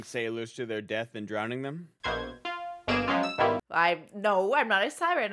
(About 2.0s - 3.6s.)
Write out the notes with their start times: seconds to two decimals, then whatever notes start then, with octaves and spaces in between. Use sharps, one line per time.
2.04 A#1 B2 C5 G#6
2.45 F4
2.87 G1 B2 A#3 G#4 D7 E7
3.08 F3 F#3 G#3 C#4 F4
3.23 E6
3.38 G#2 B2 D#3 G3 E4 F4